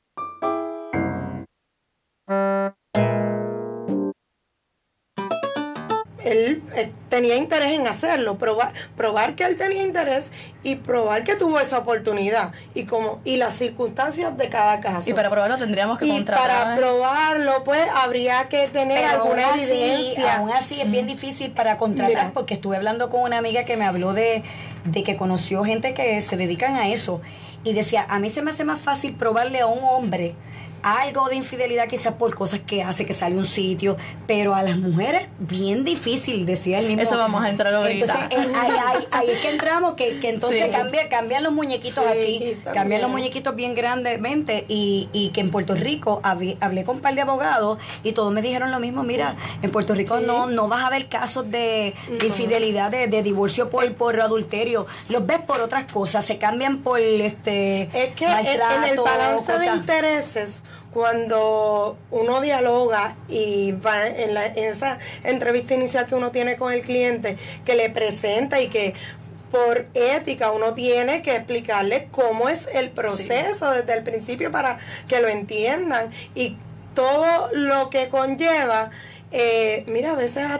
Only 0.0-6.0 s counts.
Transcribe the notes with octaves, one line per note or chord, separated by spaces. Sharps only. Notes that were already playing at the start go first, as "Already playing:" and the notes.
D6
E4 G#4 G5 D6
F#1 C2 C7
G3
A#2 G#3 B4 E5
G3 D4 C5
G3
E5
C#5
D4
D#2
A4